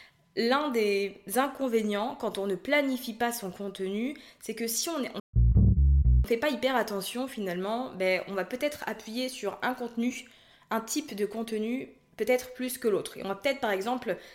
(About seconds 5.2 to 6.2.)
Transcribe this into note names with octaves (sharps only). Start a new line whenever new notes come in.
A#1
C2 G#2 F#3 G#3
C#2
B1